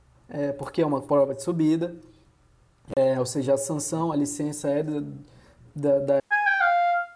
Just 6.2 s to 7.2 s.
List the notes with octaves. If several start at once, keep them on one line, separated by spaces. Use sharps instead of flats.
G#5
G5
F5